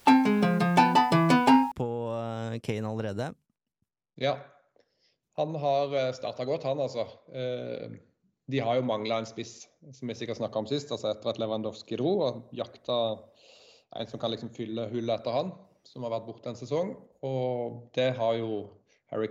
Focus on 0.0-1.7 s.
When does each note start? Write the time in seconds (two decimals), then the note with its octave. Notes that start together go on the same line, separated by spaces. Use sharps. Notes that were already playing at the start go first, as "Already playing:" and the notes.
0.07 C4 G5 A5
0.25 G#3
0.42 F3
0.60 F3
0.77 B3 G5 A5
0.95 B3 A5 B5
1.12 E3
1.30 B3
1.47 C4 G#5 A#5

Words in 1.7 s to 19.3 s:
på Kane allerede. Ja. Han har starta godt, han altså. De har jo mangla en spiss, som vi sikkert snakka om sist, altså etter at Lewandowski dro. Og jakta en som kan liksom fylle hullet etter han, som har vært borte en sesong. Og det har jo Harry